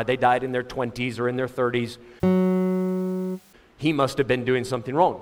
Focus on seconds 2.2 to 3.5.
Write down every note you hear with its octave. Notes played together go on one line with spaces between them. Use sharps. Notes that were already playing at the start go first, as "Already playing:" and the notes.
F#3